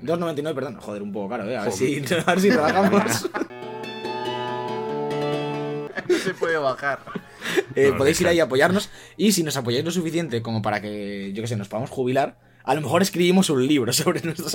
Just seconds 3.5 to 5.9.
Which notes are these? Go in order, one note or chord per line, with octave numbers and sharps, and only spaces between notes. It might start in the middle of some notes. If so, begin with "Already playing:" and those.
Already playing: B2
A3
A3 A5
B2 A5
B2 B5
A3
A3
D3
D3 E5
D5
A3 E5
A3